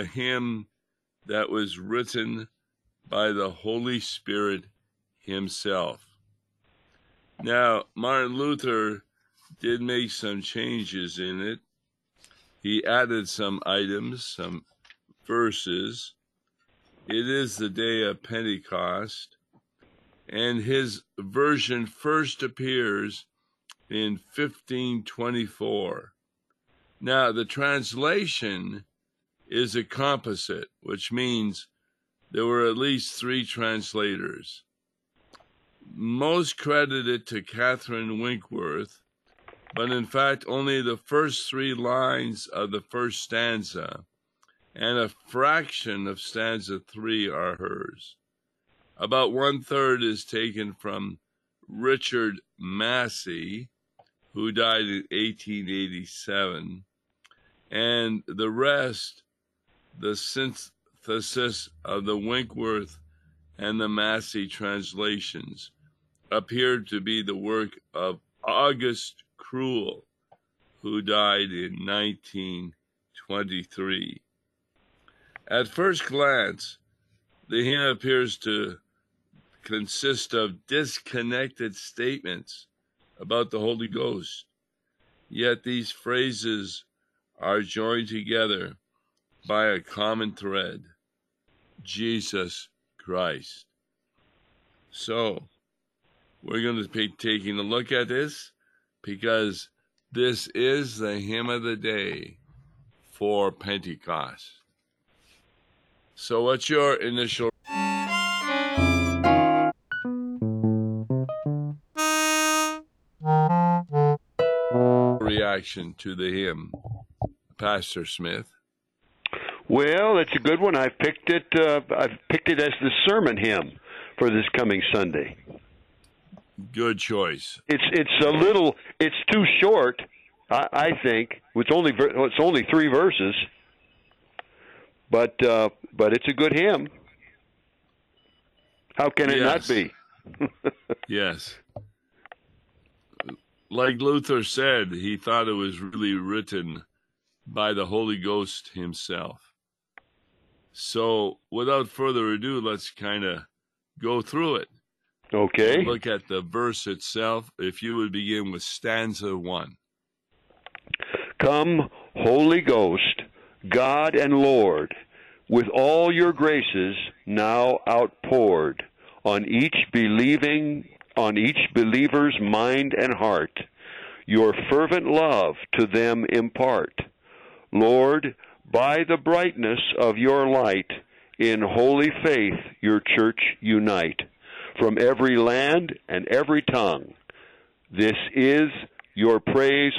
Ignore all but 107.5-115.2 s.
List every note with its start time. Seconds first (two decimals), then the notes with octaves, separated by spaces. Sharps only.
107.68 G3 C#4 A5
108.09 F5 C6
108.43 C#4 D4
108.77 F2 C#3 E4 D6
109.24 D#3 C#4 F4 F5
109.92 F#6
110.05 B3
110.42 A2
110.64 A2
111.10 C3
111.29 D#5
111.46 D3
111.98 D#4
113.23 D#3
113.49 F3
113.92 D3
114.39 B4 E5
114.72 B2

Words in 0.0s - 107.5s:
hymn that was written by the Holy Spirit Himself. Now, Martin Luther did make some changes in it. He added some items, some verses. It is the day of Pentecost, and his version first appears in 1524. Now, the translation is a composite, which means there were at least three translators. Most credited to Catherine Winkworth, but in fact, only the first three lines of the first stanza and a fraction of stanza three are hers. About one third is taken from Richard Massie, who died in 1887, and the rest, the synthesis of the Winkworth and the Massie translations, appeared to be the work of August Crull, who died in 1923. At first glance, the hymn appears to consist of disconnected statements about the Holy Ghost. Yet these phrases are joined together by a common thread Jesus Christ. So, we're going to be taking a look at this because this is the hymn of the day for Pentecost. So, what's your initial